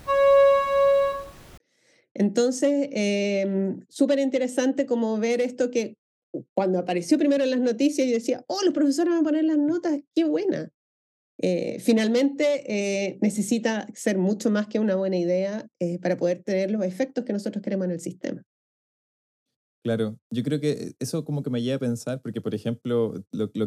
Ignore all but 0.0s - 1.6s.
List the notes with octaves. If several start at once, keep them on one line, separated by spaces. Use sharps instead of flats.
C#5